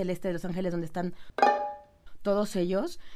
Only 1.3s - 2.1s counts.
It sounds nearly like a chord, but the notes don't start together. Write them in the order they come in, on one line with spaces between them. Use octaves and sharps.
C5 G#5 D5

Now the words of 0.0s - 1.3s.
el este de Los Ángeles, donde están